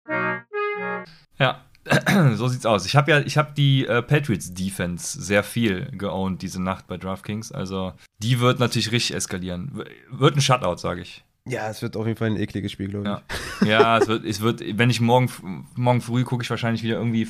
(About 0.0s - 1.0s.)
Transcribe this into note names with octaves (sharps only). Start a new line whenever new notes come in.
B2 F#3 A#3 D#4
G#4
B2 F#3 A#3 G#4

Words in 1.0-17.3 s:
Ja, so sieht's aus. Ich habe ja, ich habe die äh, Patriots Defense sehr viel geowned diese Nacht bei DraftKings. Also die wird natürlich richtig eskalieren. Wird ein Shutout, sage ich. Ja, es wird auf jeden Fall ein ekliges Spiel, glaube ich. Ja. Ja, es wird, es wird, wenn ich morgen, morgen früh gucke ich wahrscheinlich wieder irgendwie